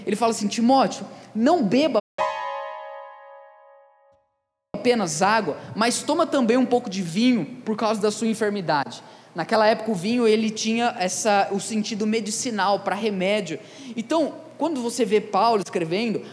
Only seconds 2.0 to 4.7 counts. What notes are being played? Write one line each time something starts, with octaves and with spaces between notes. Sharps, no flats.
C#5 D#5 G#5 A5 B5 C6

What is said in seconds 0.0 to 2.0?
ele fala assim: Timóteo, não beba